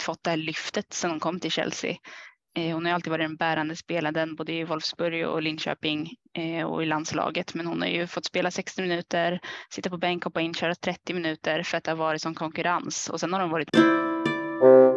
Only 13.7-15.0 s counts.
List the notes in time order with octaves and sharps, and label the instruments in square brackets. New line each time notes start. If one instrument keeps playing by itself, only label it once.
[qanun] E4 C5 D5
D5
[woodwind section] C3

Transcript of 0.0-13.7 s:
fått det här lyftet sedan hon kom till Chelsea. Eh, hon har alltid varit den bärande spelaren både i Wolfsburg och Linköping eh, och i landslaget, men hon har ju fått spela 60 minuter, sitta på bänk, hoppa in, köra 30 minuter för att det har varit sån konkurrens och sen har hon varit